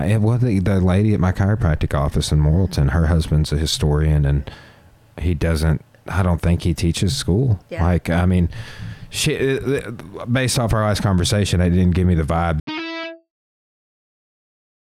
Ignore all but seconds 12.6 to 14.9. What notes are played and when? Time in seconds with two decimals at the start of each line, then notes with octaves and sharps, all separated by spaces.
12.69 D#4
12.78 E4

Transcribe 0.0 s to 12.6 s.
It was the, the lady at my chiropractic office in Morrilton. Her husband's a historian, and he doesn't. I don't think he teaches school. Yeah. Like I mean, she uh, based off our last conversation, it didn't give me the vibe.